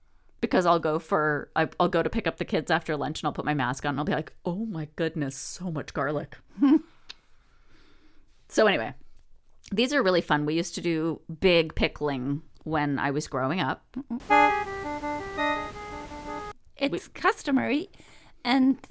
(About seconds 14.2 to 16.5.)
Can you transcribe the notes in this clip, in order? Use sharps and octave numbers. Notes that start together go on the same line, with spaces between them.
D4 G#4 G#5
G4
G4
D4
D4
G4
D4 D#5 D#6
G#4
G#4
D4
D4
G#4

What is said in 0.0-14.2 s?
Because I'll go for I'll go to pick up the kids after lunch and I'll put my mask on and I'll be like, "Oh my goodness, so much garlic." so anyway, these are really fun. We used to do big pickling when I was growing up.